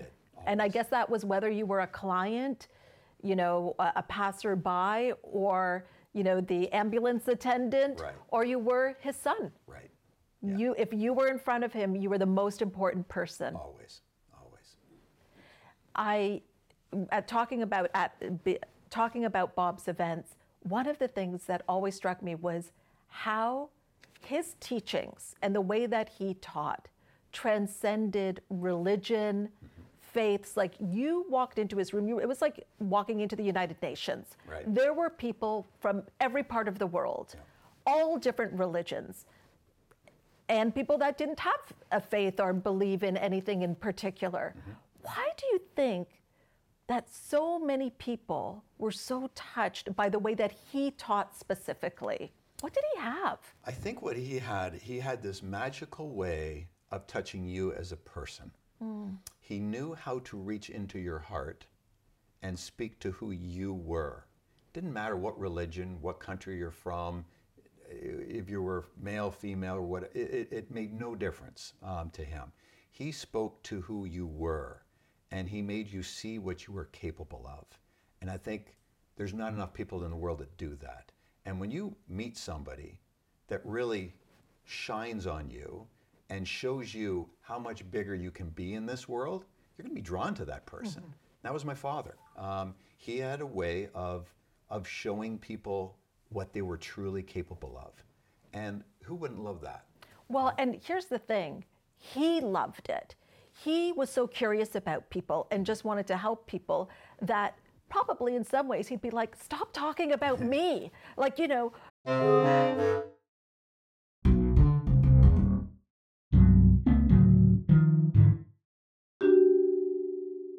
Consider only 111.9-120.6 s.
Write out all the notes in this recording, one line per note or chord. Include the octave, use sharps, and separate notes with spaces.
C3 C4
D3 G#4
C#3 D4
G2 A4
B1
D3
C2
C2
E2
D#1
C2 G2 B2 F#3
C#2 A3 B3 C#4
D2 A2 C#3 F#3
D#3 F3
G#2 D3 E3
D4 F#4 G4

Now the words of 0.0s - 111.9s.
did, And I guess that was whether you were a client, you know, a, a passerby, or, you know, the ambulance attendant, Right. or you were his son. Right. Yeah. You, if you were in front of him, you were the most important person. Always. Always. I, at talking about at talking about Bob's events, one of the things that always struck me was how his teachings and the way that he taught transcended religion, faiths. Like you walked into his room, you, it was like walking into the United Nations. Right. There were people from every part of the world, all different religions and people that didn't have a faith or believe in anything in particular. Mm-hmm. Why do you think that so many people were so touched by the way that he taught specifically? What did he have? I think what he had, he had this magical way of touching you as a person. He knew how to reach into your heart and speak to who you were. Didn't matter what religion, what country you're from, if you were male, female, or what, it, it, it made no difference um, to him. He spoke to who you were, and he made you see what you were capable of. And I think there's not enough people in the world that do that. And when you meet somebody that really shines on you and shows you how much bigger you can be in this world, you're going to be drawn to that person. That was my father. Um, he had a way of, of showing people what they were truly capable of. And who wouldn't love that? Well, and here's the thing he loved it. He was so curious about people and just wanted to help people that probably in some ways he'd be like, stop talking about me. Like, you know,